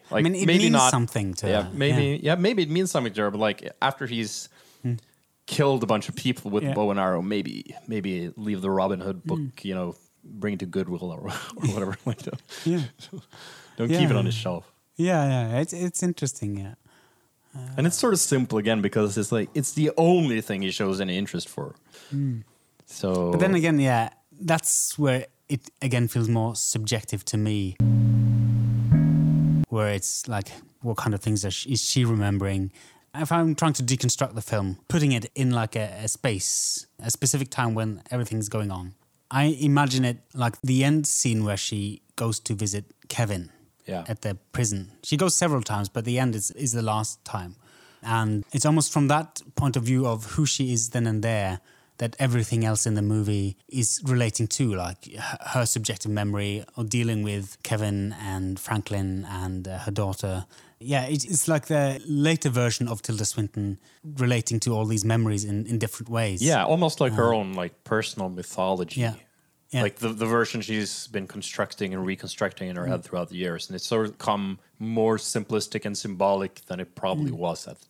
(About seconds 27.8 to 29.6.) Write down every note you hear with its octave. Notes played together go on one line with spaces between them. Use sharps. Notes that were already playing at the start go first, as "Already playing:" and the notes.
Already playing: A#2 G#3 C#4
D#3 A#3 C#4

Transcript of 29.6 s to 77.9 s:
Where it's like, what kind of things is she, is she remembering? If I'm trying to deconstruct the film, putting it in like a, a space, a specific time when everything's going on, I imagine it like the end scene where she goes to visit Kevin Yeah. at the prison. She goes several times, but the end is, is the last time. And it's almost from that point of view of who she is then and there that everything else in the movie is relating to, like her subjective memory or dealing with Kevin and Franklin and uh, her daughter. Yeah, it's, it's like the later version of Tilda Swinton relating to all these memories in, in different ways. yeah, almost like her own like personal mythology. Yeah. Yeah. Like the, the version she's been constructing and reconstructing in her head throughout the years. And it's sort of come more simplistic and symbolic than it probably was at the